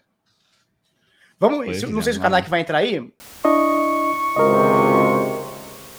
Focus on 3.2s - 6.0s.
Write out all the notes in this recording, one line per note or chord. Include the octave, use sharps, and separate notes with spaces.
D4 E4 D#5 C#6
G#1 C#2 C3 A#4 D#5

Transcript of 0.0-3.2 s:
Vamos, foi, se, não sei se o Kanak vai entrar aí.